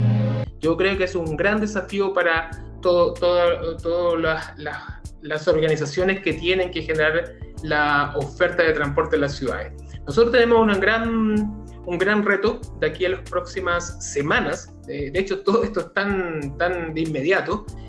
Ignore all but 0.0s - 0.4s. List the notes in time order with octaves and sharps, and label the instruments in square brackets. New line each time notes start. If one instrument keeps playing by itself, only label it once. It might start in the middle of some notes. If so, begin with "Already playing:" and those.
Already playing: [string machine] F2 C#3 G#3 C4 [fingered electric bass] A#2